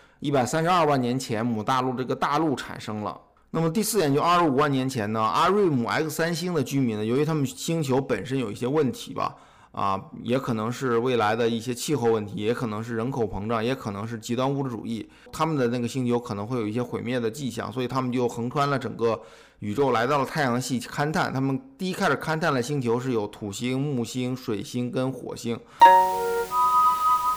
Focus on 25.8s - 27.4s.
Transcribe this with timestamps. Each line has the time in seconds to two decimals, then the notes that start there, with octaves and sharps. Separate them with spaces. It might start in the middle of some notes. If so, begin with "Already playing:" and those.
25.81 F#3 A#5
26.13 A#4
26.52 B5 D#6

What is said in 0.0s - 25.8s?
一百三十二万年前，母大陆这个大陆产生了。那么第四点，就二十五万年前呢，阿瑞姆 X 三星的居民呢，由于他们星球本身有一些问题吧。啊，也可能是未来的一些气候问题，也可能是人口膨胀，也可能是极端物质主义。他们的那个星球可能会有一些毁灭的迹象，所以他们就横穿了整个宇宙，来到了太阳系勘探。他们第一开始勘探的星球是有土星、木星、水星跟火星，